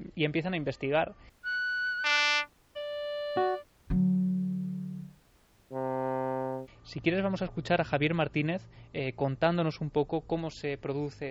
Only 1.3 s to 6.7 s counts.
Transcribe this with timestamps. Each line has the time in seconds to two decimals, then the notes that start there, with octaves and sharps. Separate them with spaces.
1.44 F#6
2.05 D4
2.76 D5
3.37 F#4
3.90 D3 F#3
5.73 C3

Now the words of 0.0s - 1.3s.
y empiezan a investigar.